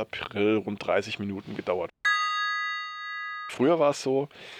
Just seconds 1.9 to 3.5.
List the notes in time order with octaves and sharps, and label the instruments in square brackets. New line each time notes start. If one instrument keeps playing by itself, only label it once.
[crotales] D#6 G#6 B6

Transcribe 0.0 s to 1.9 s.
April rund 30 Minuten gedauert.